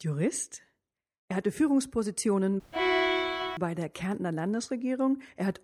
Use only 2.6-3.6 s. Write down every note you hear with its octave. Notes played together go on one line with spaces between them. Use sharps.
E4 F#4